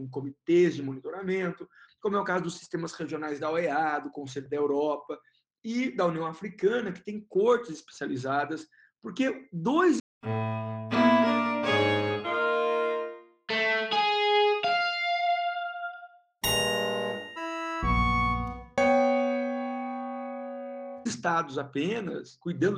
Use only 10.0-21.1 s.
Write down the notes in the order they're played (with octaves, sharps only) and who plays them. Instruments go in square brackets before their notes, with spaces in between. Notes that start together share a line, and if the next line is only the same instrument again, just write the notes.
[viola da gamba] A2
A#3 B3 E4
D4 A#4
G#2 G#4 C#5
[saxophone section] A#3 D#4 F4 A#4
[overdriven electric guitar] A3
G#4
F5
[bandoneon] G2 A#2 G#3 [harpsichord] A#5
[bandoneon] E4 B5 E6
[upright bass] A#1 F#2 [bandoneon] B3 [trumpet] C#6
[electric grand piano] B3 C#5 G5 C#7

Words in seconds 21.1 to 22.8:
estados apenas, cuidando